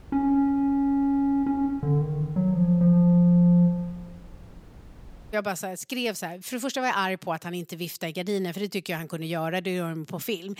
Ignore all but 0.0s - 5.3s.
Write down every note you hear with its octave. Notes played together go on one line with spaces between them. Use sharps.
C#4
C#4
D3
D#3
F#3
F3
F3